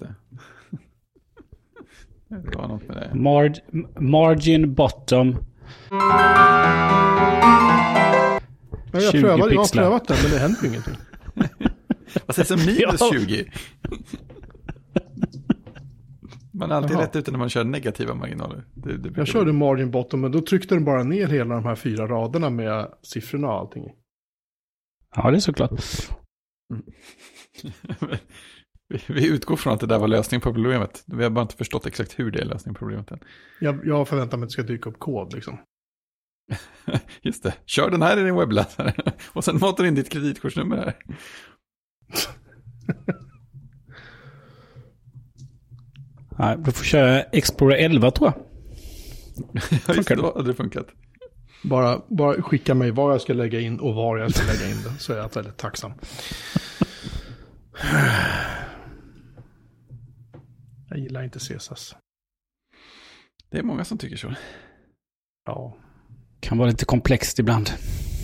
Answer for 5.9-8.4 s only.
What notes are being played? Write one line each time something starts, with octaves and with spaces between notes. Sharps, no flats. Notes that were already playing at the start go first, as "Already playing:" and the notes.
Already playing: G3
C6 E6
E2
E6 G6
E2 D6 F6
E3
G3
E2
A#3 A#5 D6
A5 C6
E3
F5 A5
G3 E5 G5
C5 E5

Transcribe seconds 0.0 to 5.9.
det. Det var något med det. Marg margin bottom.